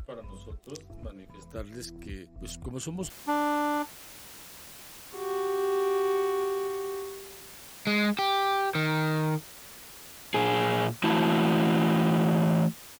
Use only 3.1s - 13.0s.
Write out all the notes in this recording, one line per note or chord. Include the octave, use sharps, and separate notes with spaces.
D4
F#4 G4
G#3
G4
D#3
A#2 G#4
E3 A3 E4 F#4 A5